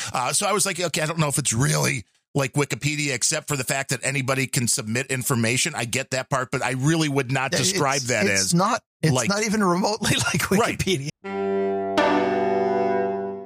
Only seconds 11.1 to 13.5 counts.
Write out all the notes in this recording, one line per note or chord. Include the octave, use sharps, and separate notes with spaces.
G2 G3
B2 D4